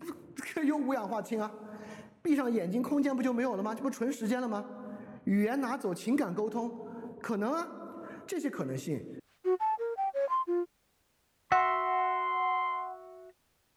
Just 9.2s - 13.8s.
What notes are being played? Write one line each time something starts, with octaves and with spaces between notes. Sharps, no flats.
F#4
A5
A#4
G5
C#5
C6
F4
F#4 E5 F#5 C6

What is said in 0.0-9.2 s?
有五氧化氢啊。闭上眼睛，空间不就没有了吗？这不纯时间了吗？语言拿走，情感沟通，可能啊。这些可能性